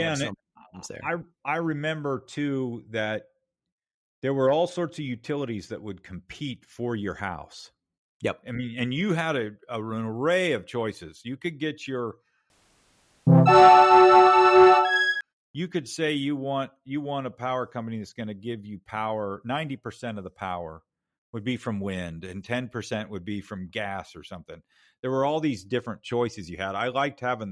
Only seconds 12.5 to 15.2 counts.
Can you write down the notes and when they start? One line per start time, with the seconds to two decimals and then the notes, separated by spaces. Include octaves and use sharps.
13.27 C3 E3
13.46 F#4 D5 F#5 A5 E6
14.85 G#6